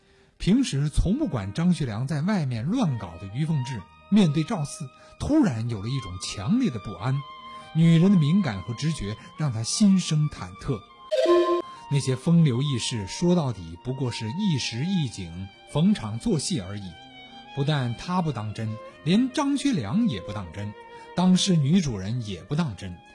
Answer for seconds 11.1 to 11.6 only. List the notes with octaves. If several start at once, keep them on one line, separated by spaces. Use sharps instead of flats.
D#5
C5
E5
F4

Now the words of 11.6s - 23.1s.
那些风流轶事，说到底不过是一时一景、逢场作戏而已。不但他不当真，连张学良也不当真，当时女主人也不当真，